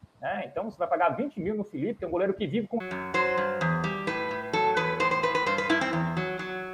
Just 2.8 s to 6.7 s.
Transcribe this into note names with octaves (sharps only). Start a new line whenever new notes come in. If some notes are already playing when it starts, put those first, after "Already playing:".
Already playing: F#3
F#2
F#3 C5
G2
E2
G3
A2 B4
A2
F#3 A4
E2 B4
A2 C5
C5
A2 B4
B4
G2 C5
B4
G2 E4
C4
E2
F#3
F#3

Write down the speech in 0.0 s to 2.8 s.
Né? Então você vai pagar 20 mil no Felipe, que é um goleiro que vive com